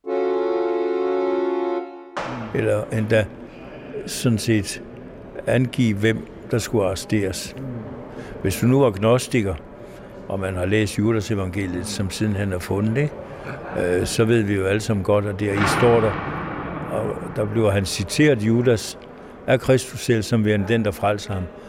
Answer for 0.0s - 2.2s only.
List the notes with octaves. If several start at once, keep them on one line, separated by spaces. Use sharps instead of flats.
C#4 F4 F#4 A4